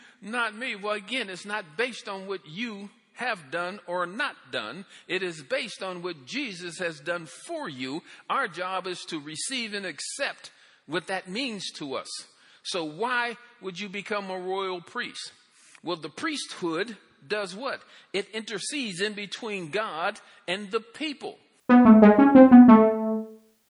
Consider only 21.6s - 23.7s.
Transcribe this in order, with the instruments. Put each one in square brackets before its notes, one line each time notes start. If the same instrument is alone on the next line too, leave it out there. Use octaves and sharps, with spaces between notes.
[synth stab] B3
A3
G#3
C#4
C4
B3
A3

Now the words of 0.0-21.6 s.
not me. Well, again, it's not based on what you have done or not done. It is based on what Jesus has done for you. Our job is to receive and accept what that means to us. So why would you become a royal priest? Well, the priesthood does what? It intercedes in between God and the people.